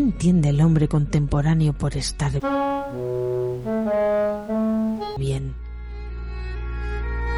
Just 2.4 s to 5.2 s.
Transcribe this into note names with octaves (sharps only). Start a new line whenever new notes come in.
C#4
B2
A3
G#3
A3
G#4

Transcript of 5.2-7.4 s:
bien?